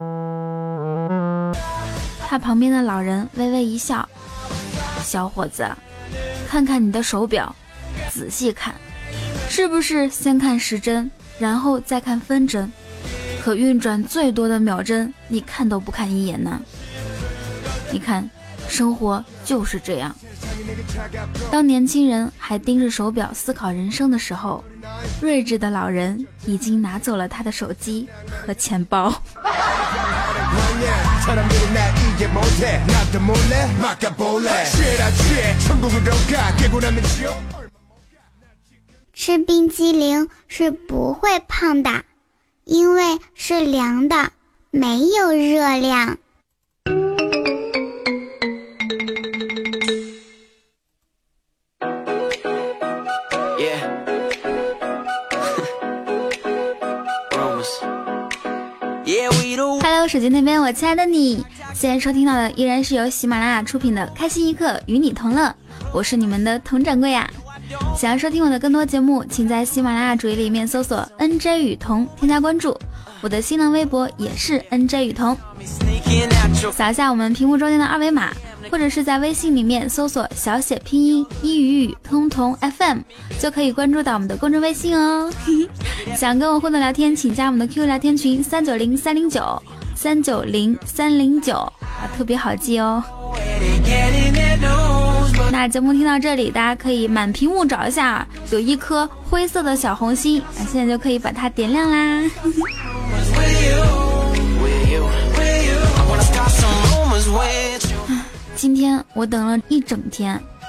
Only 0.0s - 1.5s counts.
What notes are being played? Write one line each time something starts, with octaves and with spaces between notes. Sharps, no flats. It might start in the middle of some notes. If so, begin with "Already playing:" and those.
Already playing: E3
D3
D#3
E3
F#3
F3